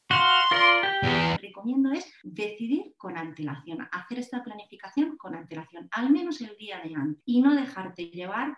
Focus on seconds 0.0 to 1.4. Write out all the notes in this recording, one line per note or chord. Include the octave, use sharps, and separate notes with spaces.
F#4 F5 C6
F4 A#4 D5
G4 G5
E2